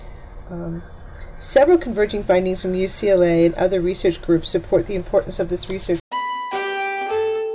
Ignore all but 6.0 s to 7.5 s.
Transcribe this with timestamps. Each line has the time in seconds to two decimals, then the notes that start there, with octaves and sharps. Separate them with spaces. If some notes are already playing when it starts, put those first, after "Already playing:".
6.12 B5
6.52 G4 G5
7.09 A4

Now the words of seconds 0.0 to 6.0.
Um, several converging findings from UCLA and other research groups support the importance of this research